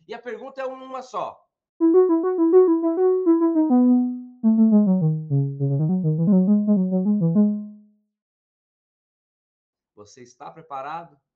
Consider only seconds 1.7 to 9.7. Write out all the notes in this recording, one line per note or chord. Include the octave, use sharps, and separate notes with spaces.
E4
F#4
E4
F#4
E4
F#4
E4
E4
F#4
E4
E4
D#4
B3
A3
A3
G#3
F#3
D#3
C#3
C#3
C#3
D#3
F#3
D#3
E3
G#3
F#3
G#3
G#3
F#3
F#3
G#3
E3
G#3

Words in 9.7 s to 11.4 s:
Você está preparado